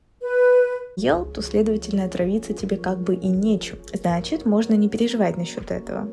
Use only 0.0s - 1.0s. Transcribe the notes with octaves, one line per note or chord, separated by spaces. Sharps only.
B4